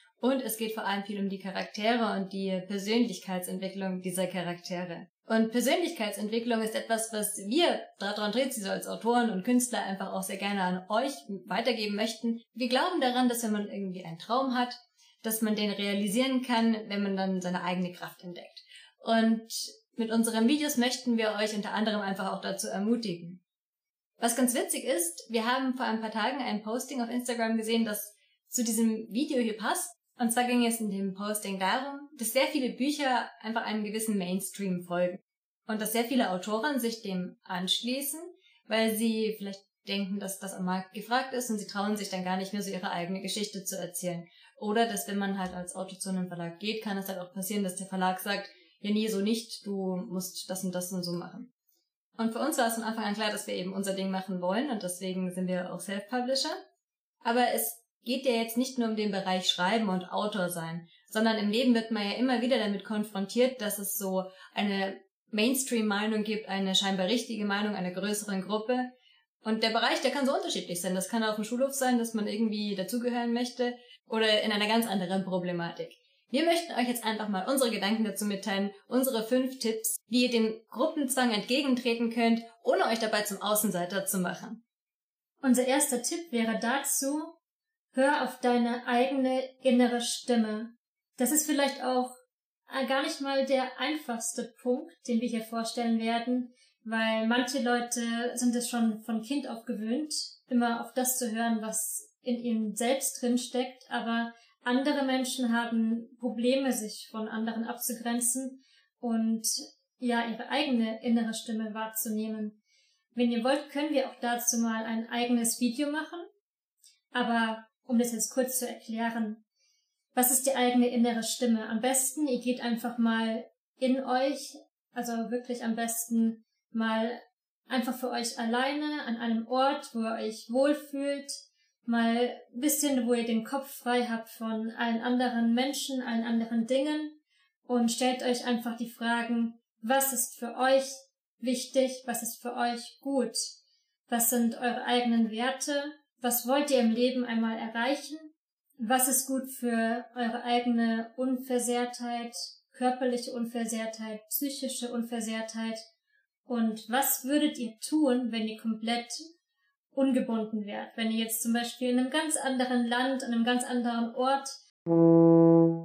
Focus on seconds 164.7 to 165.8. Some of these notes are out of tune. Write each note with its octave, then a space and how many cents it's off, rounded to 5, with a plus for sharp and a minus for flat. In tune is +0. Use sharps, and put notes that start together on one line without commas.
E3 +15